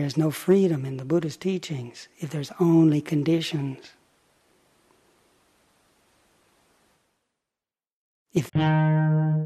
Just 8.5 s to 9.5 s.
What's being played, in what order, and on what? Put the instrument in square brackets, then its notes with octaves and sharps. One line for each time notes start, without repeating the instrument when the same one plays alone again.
[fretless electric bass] D#3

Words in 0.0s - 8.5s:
is no freedom in the Buddha's teachings if there's only conditions. If